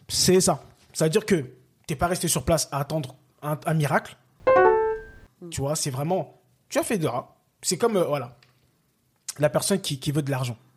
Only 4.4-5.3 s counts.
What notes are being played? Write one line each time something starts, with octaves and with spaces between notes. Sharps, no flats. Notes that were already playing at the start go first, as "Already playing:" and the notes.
C5
F#4
A4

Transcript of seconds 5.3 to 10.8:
Tu vois, c'est vraiment. Tu as fait de rats. C'est comme, euh, voilà, la personne qui, qui veut de l'argent.